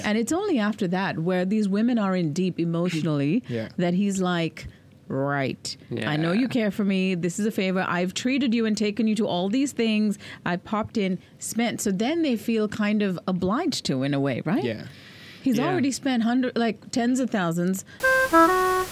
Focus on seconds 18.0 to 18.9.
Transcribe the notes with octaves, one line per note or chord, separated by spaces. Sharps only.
C5
E4
F#4